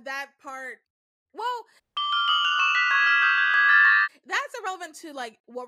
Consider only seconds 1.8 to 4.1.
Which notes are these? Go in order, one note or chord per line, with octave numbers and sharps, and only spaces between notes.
D6 G7
F6 G7
D#6 F#7
F#6 F7
C#6 E7
F#6 B6
C#6 G#6
F6
D#6 G6
G6 G#6
D6 G#6
F6 A6
C#6 A#6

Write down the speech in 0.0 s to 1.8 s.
that part. Well,